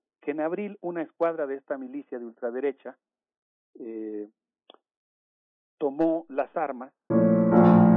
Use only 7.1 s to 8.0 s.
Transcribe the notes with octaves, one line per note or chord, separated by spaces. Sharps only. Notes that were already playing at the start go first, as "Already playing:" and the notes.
Already playing: A#2 F3 A3 C#4 E4
A#1 A2 F3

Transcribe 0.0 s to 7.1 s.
que en abril una escuadra de esta milicia de ultraderecha eh, tomó las armas,